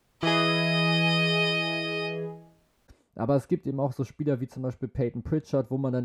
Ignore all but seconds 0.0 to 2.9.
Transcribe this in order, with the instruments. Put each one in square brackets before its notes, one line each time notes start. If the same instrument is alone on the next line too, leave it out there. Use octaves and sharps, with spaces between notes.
[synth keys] E3 G#4 [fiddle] D#5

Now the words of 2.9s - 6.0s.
Aber es gibt eben auch so Spieler wie zum Beispiel Peyton Pritchard, wo man dann